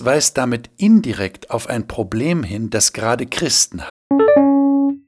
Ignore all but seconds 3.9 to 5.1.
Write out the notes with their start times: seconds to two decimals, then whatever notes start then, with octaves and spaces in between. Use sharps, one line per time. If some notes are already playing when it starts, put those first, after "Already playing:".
4.11 C#4
4.19 A4
4.28 D5
4.37 C#4